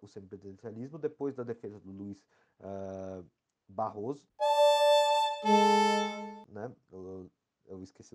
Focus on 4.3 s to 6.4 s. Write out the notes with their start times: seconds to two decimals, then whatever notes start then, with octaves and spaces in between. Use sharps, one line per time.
4.41 D5 A5
5.45 G#3 A4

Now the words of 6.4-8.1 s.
né? Eu, eu, esqueci